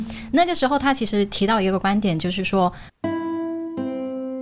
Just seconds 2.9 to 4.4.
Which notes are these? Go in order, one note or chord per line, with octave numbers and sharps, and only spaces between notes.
E4
C4